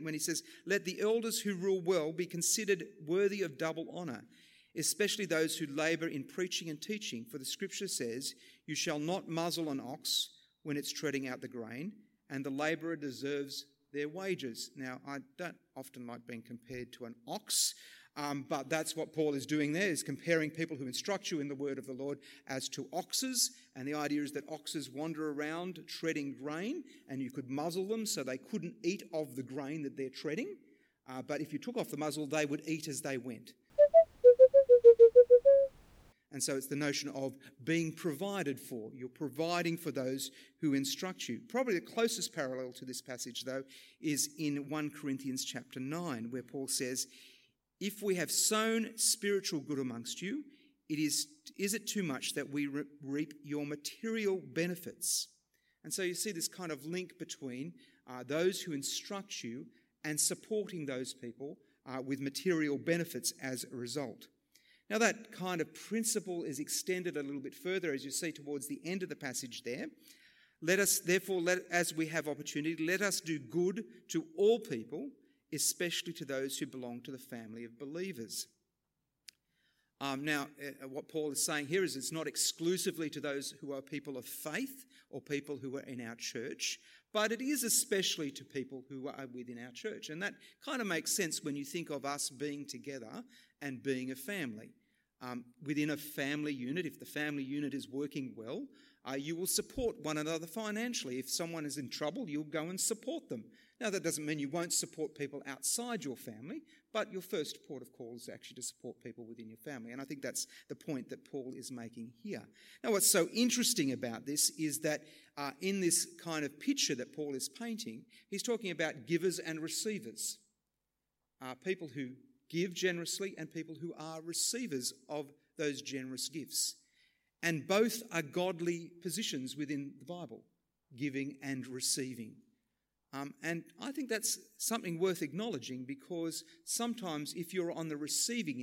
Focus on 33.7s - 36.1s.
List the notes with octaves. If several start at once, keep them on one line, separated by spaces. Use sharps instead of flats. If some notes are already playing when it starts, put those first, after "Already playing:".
D5
E5
B4
C5
C#5
B4
A#4
A#4
B4
B4
C#5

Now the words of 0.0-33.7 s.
when he says, Let the elders who rule well be considered worthy of double honour, especially those who labour in preaching and teaching. For the scripture says, You shall not muzzle an ox when it's treading out the grain, and the labourer deserves their wages. Now, I don't often like being compared to an ox, um, but that's what Paul is doing there, is comparing people who instruct you in the word of the Lord as to oxes. And the idea is that oxes wander around treading grain, and you could muzzle them so they couldn't eat of the grain that they're treading. Uh, but if you took off the muzzle, they would eat as they went.